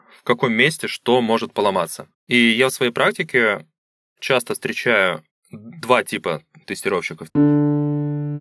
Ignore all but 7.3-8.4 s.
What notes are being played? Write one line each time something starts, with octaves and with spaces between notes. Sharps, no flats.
D3